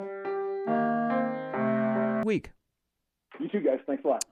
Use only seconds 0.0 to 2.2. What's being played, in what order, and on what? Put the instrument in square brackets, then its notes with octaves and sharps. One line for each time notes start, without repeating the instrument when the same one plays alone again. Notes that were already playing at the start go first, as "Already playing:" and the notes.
Already playing: [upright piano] G3
G4
[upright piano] D#3 [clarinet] A#3
[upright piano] C4
[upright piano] C3 [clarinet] A3
[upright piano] G3